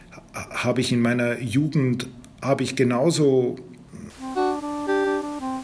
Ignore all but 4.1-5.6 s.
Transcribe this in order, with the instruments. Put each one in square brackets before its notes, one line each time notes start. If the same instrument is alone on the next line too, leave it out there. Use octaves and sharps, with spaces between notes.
[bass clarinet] C4
[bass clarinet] D4 [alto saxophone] F#4
[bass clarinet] D4
[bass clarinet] D4 [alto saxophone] G4
[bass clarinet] D4
D4
C4